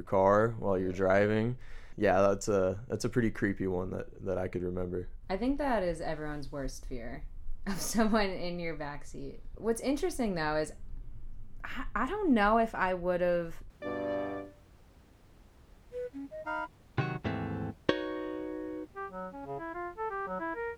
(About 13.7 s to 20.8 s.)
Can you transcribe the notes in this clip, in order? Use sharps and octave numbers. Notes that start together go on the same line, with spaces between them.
G2 B2 D5
B4
C#4
D#5
D#4 F5 B5
C3 D#3 F#3 F#4
D#2 G#2 E3 A3 C4
D#4 F#4 B4 C#5
G4
F#3
C#4
C#3
E4
F4
A4
G4
F#3
E4
A#4